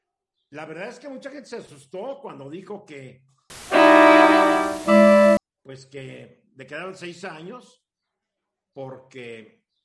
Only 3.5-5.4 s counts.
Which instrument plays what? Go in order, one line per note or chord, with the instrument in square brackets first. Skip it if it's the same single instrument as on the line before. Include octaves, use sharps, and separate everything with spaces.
[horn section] G3 D5 [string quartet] D#4 E4 F#4
[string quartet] G#3 [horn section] E4 D5